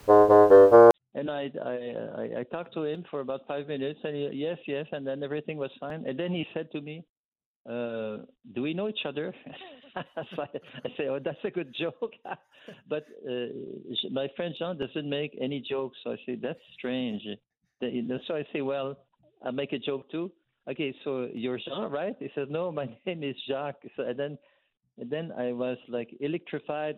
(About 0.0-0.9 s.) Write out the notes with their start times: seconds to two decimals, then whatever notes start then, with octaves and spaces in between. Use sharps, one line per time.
0.08 G#2
0.29 G#2
0.50 G2
0.71 A#2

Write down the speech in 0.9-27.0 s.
And I, I, I, I talked to him for about five minutes, and he, yes, yes, and then everything was fine. And then he said to me, uh, "Do we know each other?" so I, I say, "Oh, that's a good joke," but uh, my friend Jean doesn't make any jokes. So I say, "That's strange." The- you know, So I say, "Well, I make a joke too." Okay, so you're Jean, right? He said, "No, my name is Jacques." So and then, and then I was like electrified.